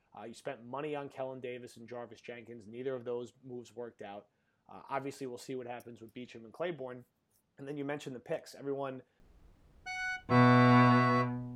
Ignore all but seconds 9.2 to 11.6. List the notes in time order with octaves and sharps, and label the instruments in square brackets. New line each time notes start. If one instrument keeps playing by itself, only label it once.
[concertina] F#5 F#6
[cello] B2 [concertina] F#4 B4 E5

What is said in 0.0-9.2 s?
Uh, you spent money on Kellen Davis and Jarvis Jenkins. Neither of those moves worked out. Uh, obviously, we'll see what happens with Beachum and Claiborne. And then you mentioned the picks. Everyone